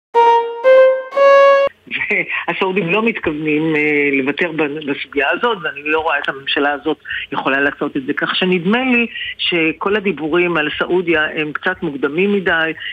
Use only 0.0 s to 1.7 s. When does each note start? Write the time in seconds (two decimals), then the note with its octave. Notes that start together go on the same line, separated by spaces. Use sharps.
0.15 A#4
0.65 C5
1.15 C#5